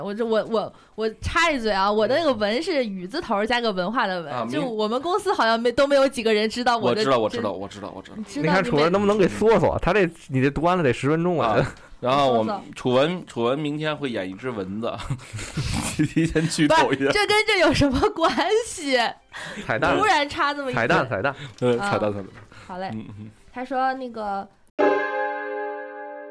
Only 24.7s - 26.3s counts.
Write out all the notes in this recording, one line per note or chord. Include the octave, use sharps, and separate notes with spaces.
D4 G#4 C5